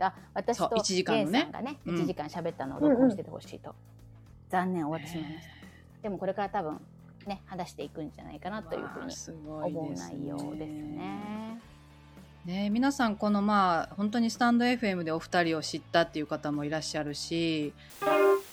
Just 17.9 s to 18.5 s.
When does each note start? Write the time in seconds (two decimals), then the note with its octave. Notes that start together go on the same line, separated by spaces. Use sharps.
18.02 G4
18.06 D4
18.11 F4